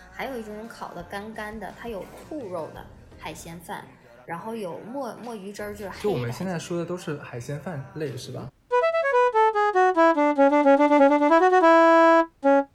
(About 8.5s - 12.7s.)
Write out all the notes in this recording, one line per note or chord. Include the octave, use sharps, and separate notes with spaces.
B4
E5
E5
C#5
B4
A4
G#4
F#4
E4
D4
C#4
D4
C#4
D4
D4
C#4
D4
D4
E4
F#4
F#4
E4
C#4